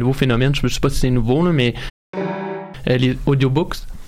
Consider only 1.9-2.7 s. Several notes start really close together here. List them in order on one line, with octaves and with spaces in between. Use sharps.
F#3 G3 E3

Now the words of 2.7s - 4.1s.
euh, les audiobooks,